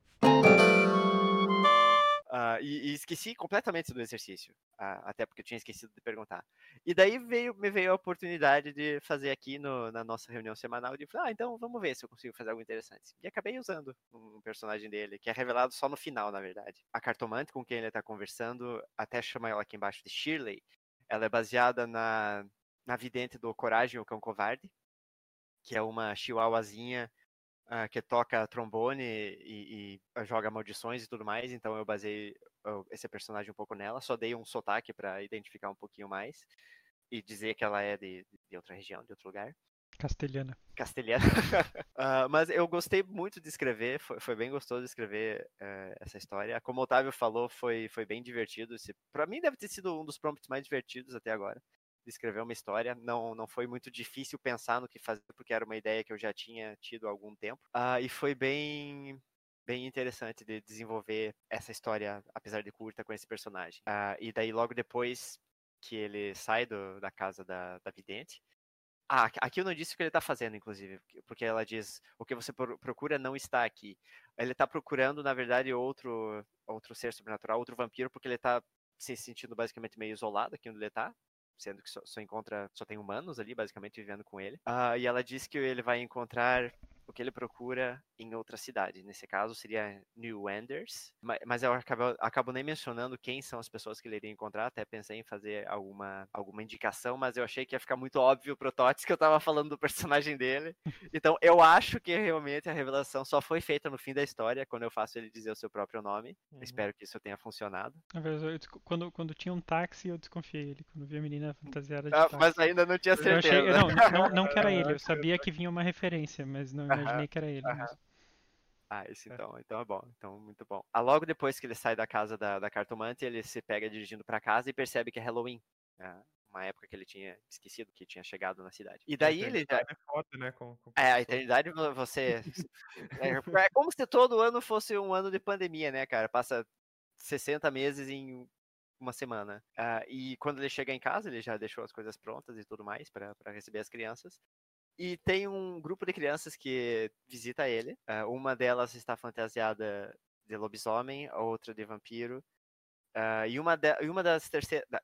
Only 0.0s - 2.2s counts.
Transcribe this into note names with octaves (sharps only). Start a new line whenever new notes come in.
D2 A#3 C4 G#5 A#5
B1 F2 G#2 F#3 G3 D7
F3 A3 B4
C#6
C6
D5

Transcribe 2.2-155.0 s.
Ah, e, e esqueci completamente do exercício, ah, até porque eu tinha esquecido de perguntar. E daí veio, me veio a oportunidade de fazer aqui no- na nossa reunião semanal de falar, ah, então vamos ver se eu consigo fazer algo interessante. E acabei usando um personagem dele, que é revelado só no final, na verdade. A cartomante com quem ele está conversando, até chama ela aqui embaixo de Shirley, ela é baseada na, na vidente do Coragem, o Cão Covarde, que é uma chihuahuazinha ah, que toca trombone e, e joga maldições e tudo mais, então eu basei esse personagem um pouco nela, só dei um sotaque para identificar um pouquinho mais e dizer que ela é de, de outra região, de outro lugar Castelhana. castelhano. Ah, mas eu gostei muito de escrever, foi, foi bem gostoso de escrever eh, essa história. Como o Otávio falou, foi, foi bem divertido. Para mim deve ter sido um dos prompts mais divertidos até agora, de escrever uma história. Não, não foi muito difícil pensar no que fazer, porque era uma ideia que eu já tinha tido há algum tempo. Ah, e foi bem bem interessante de desenvolver essa história, apesar de curta, com esse personagem. Ah, e daí logo depois que ele sai do- da casa da, da vidente, ah, aqui- eu não disse o que ele tá fazendo, inclusive, porque- ela diz o que você pro- procura não está aqui. Ele tá procurando, na verdade, outro outro ser sobrenatural, outro vampiro, porque ele tá se sentindo basicamente meio isolado aqui onde ele tá, sendo que só, só encontra, só tem humanos ali, basicamente, vivendo com ele. Ah, e ela diz que ele vai encontrar o que ele procura em outra cidade. Nesse caso seria New Enders. Ma- Mas eu acabo, acabo nem mencionando quem são as pessoas que ele iria encontrar. Até pensei em fazer alguma, alguma indicação, mas eu achei que ia ficar muito óbvio pro Tots que eu tava falando do personagem dele. Então eu acho que realmente a revelação só foi feita no fim da história, quando eu faço ele dizer o seu próprio nome. Uhum. Espero que isso tenha funcionado. Na verdade, quando, quando tinha um táxi, eu desconfiei ele. Quando vi a menina fantasiada de Ah, táxi. mas ainda não tinha certeza. achei, não, não, não que era ele, eu sabia que vinha uma referência, mas não imaginei que era ele aham. mesmo. Ah, esse então, então é bom, então muito bom. Ah, logo depois que ele sai da casa da, da cartomante, ele se pega dirigindo pra casa e percebe que é Halloween. Ah, uma época que ele tinha esquecido que tinha chegado na cidade. E daí ele já. É foda, né? Com, com É, a eternidade vo- você. É, é como se todo ano fosse um ano de pandemia, né, cara? Passa 60 meses em uma semana. Ah, e quando ele chega em casa, ele já deixou as coisas prontas e tudo mais para receber as crianças. E tem um grupo de crianças que visita ele. Ah, uma delas está fantasiada de lobisomem, a outra de vampiro. Ah, e, uma de- e uma das terceiras.